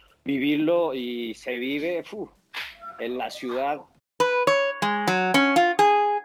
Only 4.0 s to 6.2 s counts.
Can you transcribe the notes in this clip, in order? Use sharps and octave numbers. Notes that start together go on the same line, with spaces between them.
B4
C#5
G#3
F#3
C#4
F4
G#4